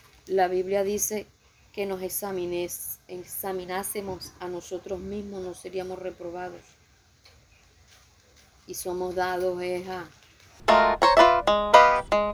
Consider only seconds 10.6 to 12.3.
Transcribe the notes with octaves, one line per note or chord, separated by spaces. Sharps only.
G#3 A3 F4 F#4 A#4
C5 C#5 A#5
F4 B4 D5 E5
G#3
B3 G4 B4 D#5 F5
G#3